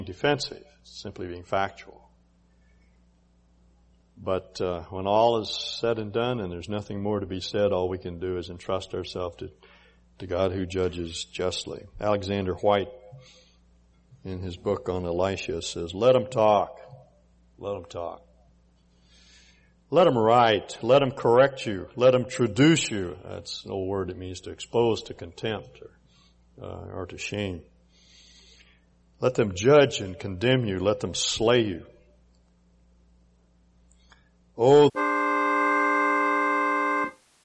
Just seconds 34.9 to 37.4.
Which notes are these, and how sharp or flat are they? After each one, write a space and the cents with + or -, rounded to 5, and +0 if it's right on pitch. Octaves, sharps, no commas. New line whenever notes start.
D4 +0 G#4 -35 C5 +0